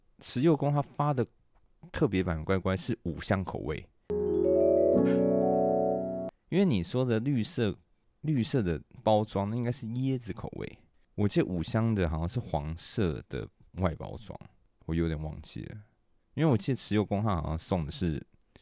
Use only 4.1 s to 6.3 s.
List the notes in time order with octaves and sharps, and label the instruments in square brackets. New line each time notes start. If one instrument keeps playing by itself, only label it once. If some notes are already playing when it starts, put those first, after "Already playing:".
Already playing: [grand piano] E2 F#3 [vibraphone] G#4
[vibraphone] F#4
E4
F#4
C#5
E5
D5
B4
[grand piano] B2 F#3 C#4 [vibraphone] A4
[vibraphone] C#5
D5
E5
F#5
E5
E5